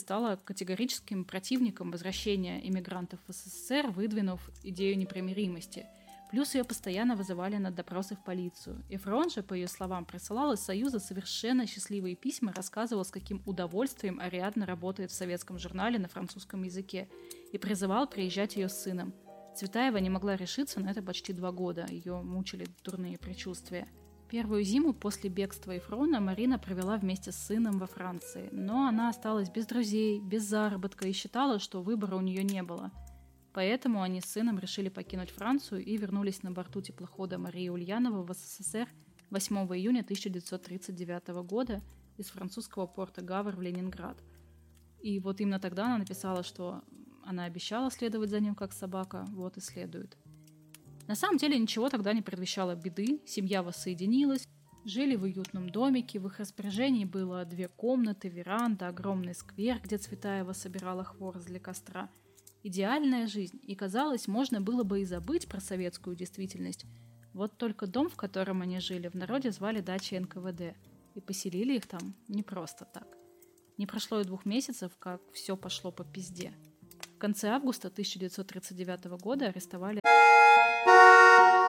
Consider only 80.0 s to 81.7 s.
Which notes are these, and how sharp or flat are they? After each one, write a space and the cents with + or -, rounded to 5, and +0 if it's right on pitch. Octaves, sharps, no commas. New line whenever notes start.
A#4 +0 F5 +0 G#5 +5
F#4 +0 A#4 +0 A#5 +0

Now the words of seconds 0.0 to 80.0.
стала категорическим противником возвращения иммигрантов в СССР, выдвинув идею непримиримости– Плюс ее постоянно вызывали на допросы в полицию. Эфрон же, по ее словам, присылал из Союза совершенно счастливые письма, рассказывал, с каким удовольствием Ариадна работает в советском журнале на французском языке и призывал приезжать ее с сыном. Цветаева не могла решиться на это почти два года, ее мучили дурные предчувствия. Первую зиму после бегства Эфрона Марина провела вместе с сыном во Франции, но она осталась без друзей, без заработка и считала, что выбора у нее не было– Поэтому они с сыном решили покинуть Францию и вернулись на борту теплохода Марии Ульянова в СССР 8 июня 1939 года из французского порта Гавр в Ленинград. И вот именно тогда она написала, что она обещала следовать за ним как собака, вот и следует. На самом деле ничего тогда не предвещало беды, семья воссоединилась, жили в уютном домике, в их распоряжении было две комнаты, веранда, огромный сквер, где Цветаева собирала хворост для костра– идеальная жизнь, и казалось, можно было бы и забыть про советскую действительность. Вот только дом, в котором они жили, в народе звали дачей НКВД, и поселили их там не просто так. Не прошло и двух месяцев, как все пошло по пизде. В конце августа 1939 года арестовали